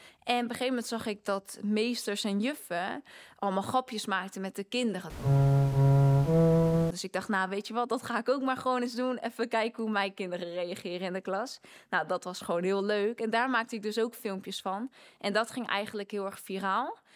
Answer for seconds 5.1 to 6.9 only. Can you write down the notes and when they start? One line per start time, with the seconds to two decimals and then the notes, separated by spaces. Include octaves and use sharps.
5.22 C#3
5.76 C#3
6.28 E3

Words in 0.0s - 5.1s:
En op een gegeven moment zag ik dat meesters en juffen allemaal grapjes maakten met de kinderen.